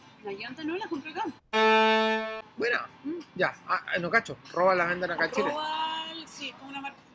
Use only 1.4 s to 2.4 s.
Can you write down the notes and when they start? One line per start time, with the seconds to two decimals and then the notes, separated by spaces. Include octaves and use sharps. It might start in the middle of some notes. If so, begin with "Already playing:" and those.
1.54 A3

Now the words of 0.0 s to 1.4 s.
la llanta no la compré acá.